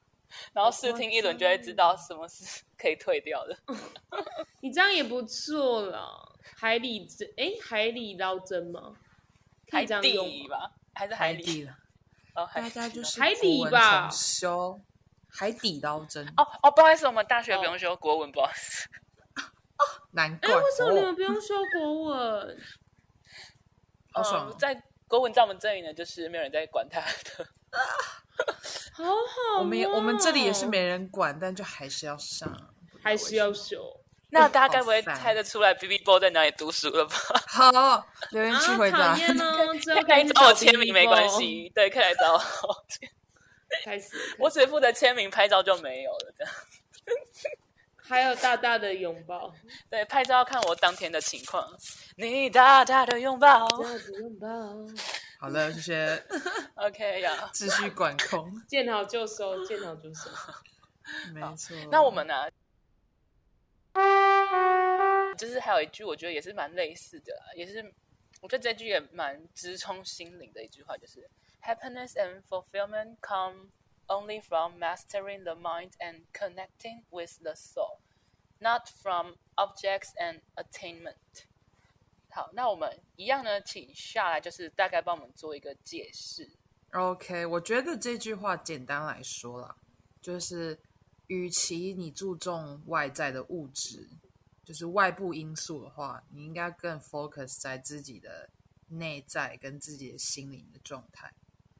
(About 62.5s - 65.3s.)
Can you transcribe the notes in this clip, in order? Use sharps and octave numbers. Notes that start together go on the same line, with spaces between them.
G4
F#4
G4